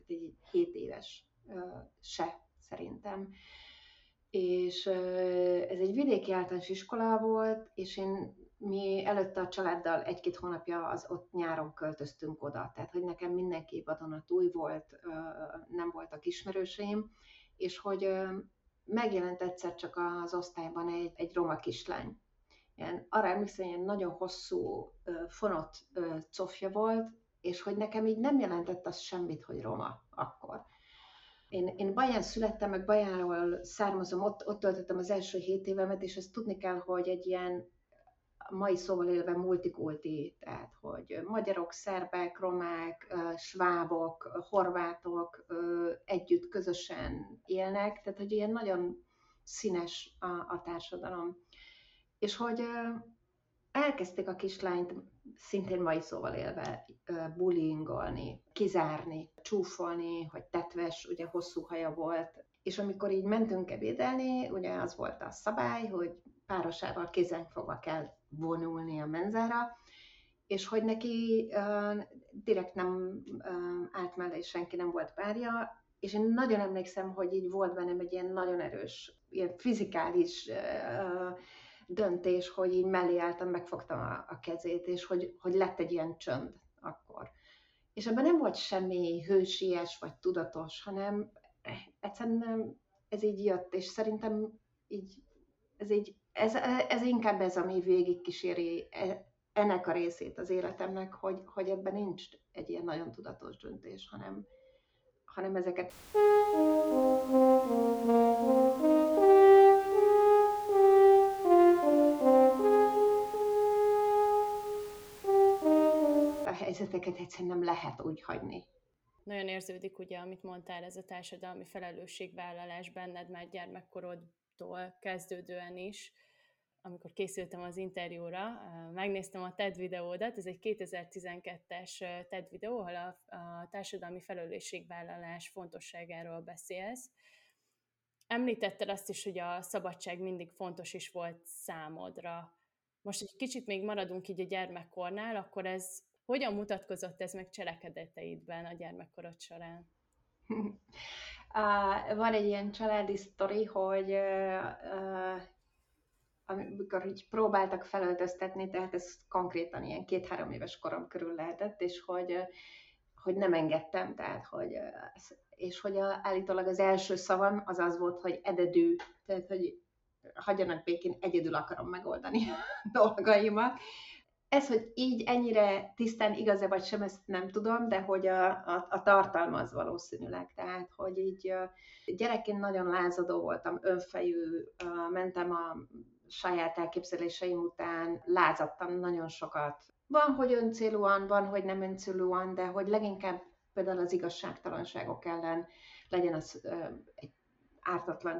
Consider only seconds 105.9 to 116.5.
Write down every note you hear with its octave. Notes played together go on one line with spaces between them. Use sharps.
G#4
D#4
C4
C4
A#3
A#3
C4
D#4
G4
G#4
G4
F4
D4
C4
G#4
G#4
G#4
G4
D#4
D4